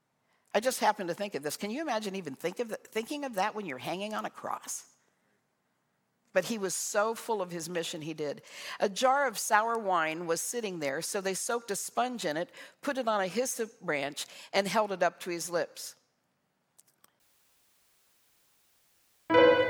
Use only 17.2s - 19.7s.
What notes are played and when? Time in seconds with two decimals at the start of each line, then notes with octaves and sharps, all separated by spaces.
19.30 E4
19.34 B4
19.38 C5